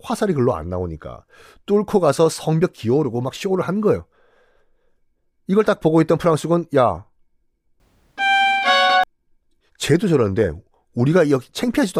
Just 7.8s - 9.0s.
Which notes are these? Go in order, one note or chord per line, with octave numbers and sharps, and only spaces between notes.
G5
C#5 F#5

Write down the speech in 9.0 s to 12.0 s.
쟤도 저러는데 우리가 여기 챙피하지도